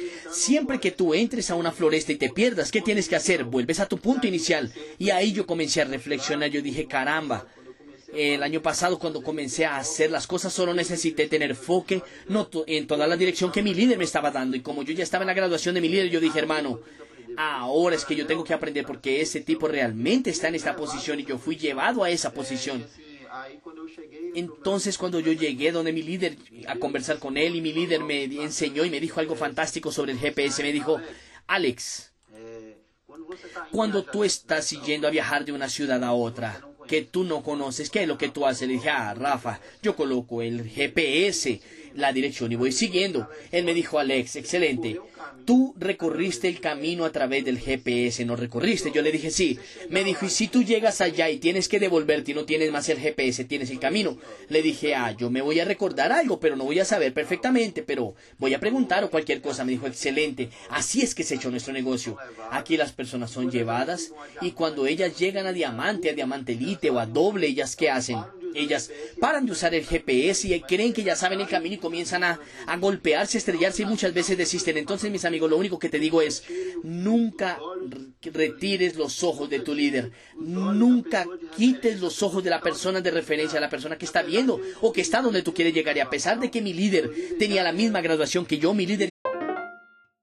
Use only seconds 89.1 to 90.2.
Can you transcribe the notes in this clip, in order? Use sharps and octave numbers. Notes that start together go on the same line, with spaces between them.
C5
F4
D#4
F#4
F5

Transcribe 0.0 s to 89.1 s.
Siempre que tú entres a una floresta y te pierdas, ¿qué tienes que hacer? Vuelves a tu punto inicial. Y ahí yo comencé a reflexionar, yo dije, caramba, el año pasado cuando comencé a hacer las cosas solo necesité tener enfoque no en toda la dirección que mi líder me estaba dando. Y como yo ya estaba en la graduación de mi líder yo dije hermano ahora es que yo tengo que aprender porque ese tipo realmente está en esta posición y yo fui llevado a esa posición. Entonces cuando yo llegué donde mi líder a conversar con él y mi líder me enseñó y me dijo algo fantástico sobre el GPS me dijo Alex cuando tú estás yendo a viajar de una ciudad a otra que tú no conoces, ¿qué es lo que tú haces? Le dije, ah, Rafa, yo coloco el GPS, la dirección y voy siguiendo. Él me dijo, Alex, excelente. Tú recorriste el camino a través del GPS, ¿no recorriste? Yo le dije, sí. Me dijo, y si tú llegas allá y tienes que devolverte y no tienes más el GPS, tienes el camino. Le dije, ah, yo me voy a recordar algo, pero no voy a saber perfectamente, pero voy a preguntar o cualquier cosa. Me dijo, excelente. Así es que se echó nuestro negocio. Aquí las personas son llevadas y cuando ellas llegan a diamante, a diamante elite o a doble, ellas qué hacen? Ellas paran de usar el GPS y creen que ya saben el camino y comienzan a, golpearse, estrellarse y muchas veces desisten. Entonces, mis amigos, lo único que te digo es, nunca retires los ojos de tu líder. Nunca quites los ojos de la persona de referencia, la persona que está viendo o que está donde tú quieres llegar. Y a pesar de que mi líder tenía la misma graduación que yo, mi líder